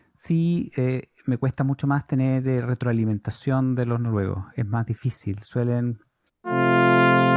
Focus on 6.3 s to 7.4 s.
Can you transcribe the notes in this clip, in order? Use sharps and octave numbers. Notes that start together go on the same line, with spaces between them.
C3 F3 A3 F4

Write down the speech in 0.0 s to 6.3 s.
Sí, eh, me cuesta mucho más tener eh, retroalimentación de los noruegos. Es más difícil. Suelen...